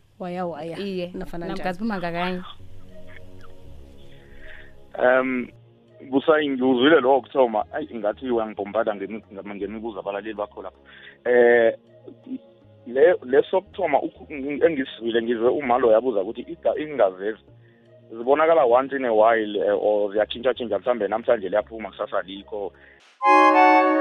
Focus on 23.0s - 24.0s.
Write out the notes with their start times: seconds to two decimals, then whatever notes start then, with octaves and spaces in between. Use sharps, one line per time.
23.23 D#4 F#4 C#5 G#5 C6
23.53 F#5 A5